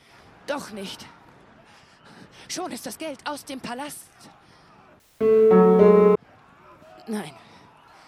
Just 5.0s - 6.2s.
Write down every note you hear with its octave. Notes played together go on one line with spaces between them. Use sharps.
A3
F#3
G#3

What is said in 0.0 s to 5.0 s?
doch nicht. Schon ist das Geld aus dem Palast.